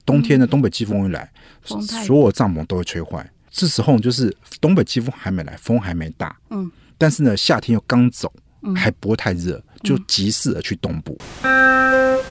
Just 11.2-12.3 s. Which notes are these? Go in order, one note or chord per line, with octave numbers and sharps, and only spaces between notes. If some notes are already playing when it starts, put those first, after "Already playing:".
C4
C5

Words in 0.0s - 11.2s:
冬天呢东北季风一来，嗯、所有帐篷都会吹坏。这时候就是东北季风还没来，风还没大。嗯，但是呢，夏天又刚走，还不会太热，就极适合去东部。